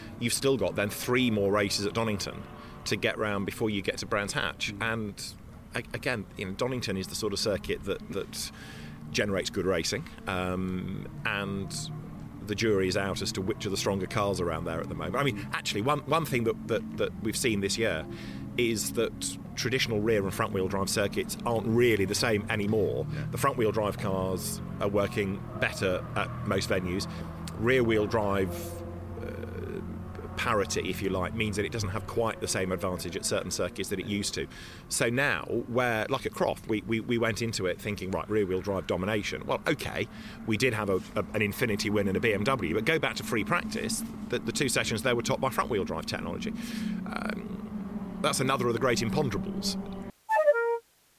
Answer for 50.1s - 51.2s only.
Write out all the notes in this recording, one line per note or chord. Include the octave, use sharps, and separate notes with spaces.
A5
D#5
D5
A#4